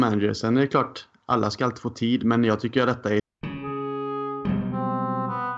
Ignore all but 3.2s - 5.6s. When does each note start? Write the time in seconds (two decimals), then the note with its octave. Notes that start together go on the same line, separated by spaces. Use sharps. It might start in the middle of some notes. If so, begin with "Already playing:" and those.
3.43 C#3
3.63 G#4
4.45 B2 F#3 G3
4.72 C4
5.27 B3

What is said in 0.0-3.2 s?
manager. Sen är det klart, alla ska alltid få tid, men jag tycker att detta är